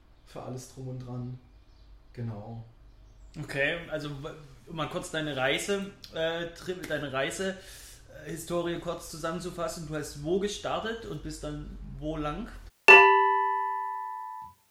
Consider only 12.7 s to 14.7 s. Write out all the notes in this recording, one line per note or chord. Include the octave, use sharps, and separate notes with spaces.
G4 A5 B5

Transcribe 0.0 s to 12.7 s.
Für alles drum und dran. Genau. Okay, also um mal kurz deine Reise, äh, deine Reise Historie kurz zusammenzufassen, du hast wo gestartet und bist dann wo lang?